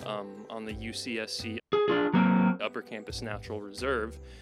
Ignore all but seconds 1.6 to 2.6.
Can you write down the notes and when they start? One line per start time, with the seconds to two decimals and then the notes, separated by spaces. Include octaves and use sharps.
1.73 G#4
1.88 D4 F4 G#4
2.13 F#3 A#3 C4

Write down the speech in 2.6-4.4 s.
Upper Campus Natural Reserve,